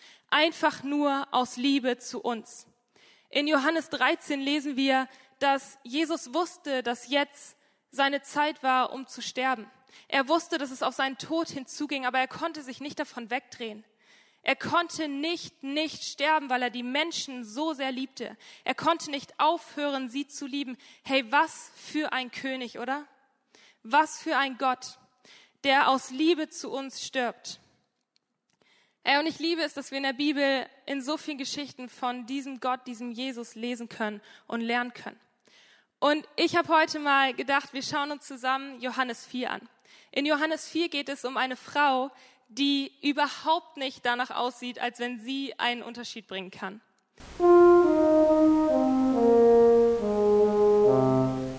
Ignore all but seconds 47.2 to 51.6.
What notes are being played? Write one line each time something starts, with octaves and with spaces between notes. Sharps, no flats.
F4
D#4
D#4
C4
A#3
G#3
G#3
C3